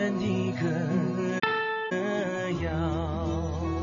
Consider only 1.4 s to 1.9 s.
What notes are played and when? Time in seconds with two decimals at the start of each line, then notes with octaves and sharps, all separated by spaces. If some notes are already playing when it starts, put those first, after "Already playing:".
1.43 A4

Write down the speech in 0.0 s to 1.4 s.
歌